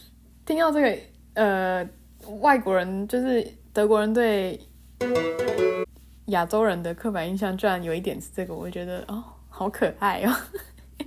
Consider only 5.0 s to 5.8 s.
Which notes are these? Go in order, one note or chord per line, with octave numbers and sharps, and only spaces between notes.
B3
E3
B3
A3
F#3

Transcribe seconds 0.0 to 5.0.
听到这个，呃，外国人就是德国人对